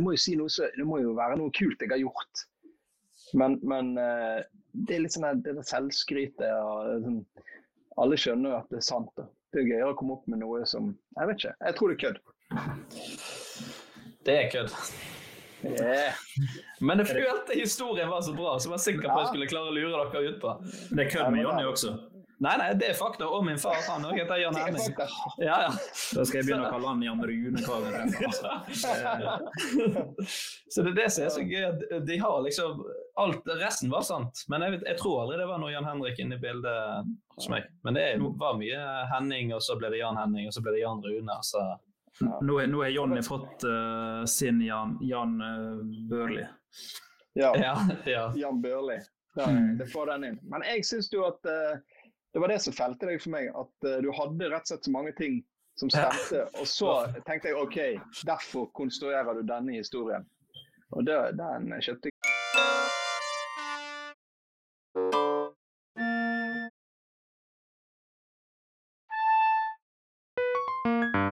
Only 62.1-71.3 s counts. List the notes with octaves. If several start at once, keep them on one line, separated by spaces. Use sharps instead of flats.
B4 D5 F5 C#7 D7
B3 C#4 A#4 C#5 E7
A#5 C6 D6
D5
D4
F#2
D3 C5 B5 D6
A#3 A6
A5
B4
C#6
C6
A#3
G#6
G2